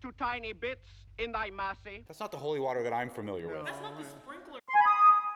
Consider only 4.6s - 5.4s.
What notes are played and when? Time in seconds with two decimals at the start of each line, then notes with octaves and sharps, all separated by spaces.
4.69 C6
4.75 G#5
4.80 B5
4.86 D#6